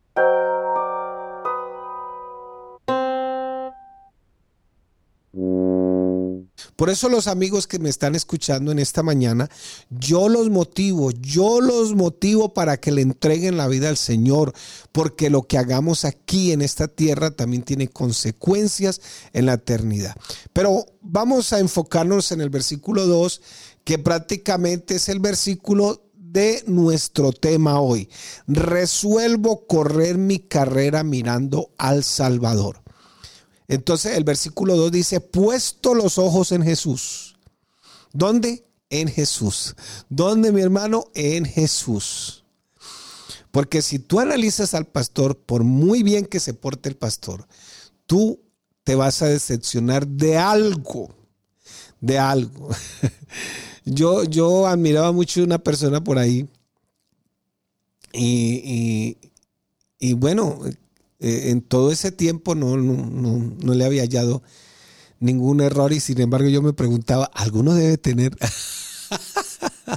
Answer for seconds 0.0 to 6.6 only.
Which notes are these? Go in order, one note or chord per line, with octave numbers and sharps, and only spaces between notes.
F#3 A#4 C5 D#5 G5
D5
B4 D#6
C4
F#2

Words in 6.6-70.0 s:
Por eso los amigos que me están escuchando en esta mañana, yo los motivo, yo los motivo para que le entreguen la vida al Señor, porque lo que hagamos aquí en esta tierra también tiene consecuencias en la eternidad. Pero vamos a enfocarnos en el versículo 2, que prácticamente es el versículo de nuestro tema hoy. Resuelvo correr mi carrera mirando al Salvador. Entonces el versículo 2 dice, puesto los ojos en Jesús. ¿Dónde? En Jesús. ¿Dónde, mi hermano? En Jesús. Porque si tú analizas al pastor, por muy bien que se porte el pastor, tú te vas a decepcionar de algo. De algo. Yo, yo admiraba mucho una persona por ahí. Y, bueno, eh, en todo ese tiempo no, no, le había hallado ningún error y sin embargo yo me preguntaba, ¿alguno debe tener?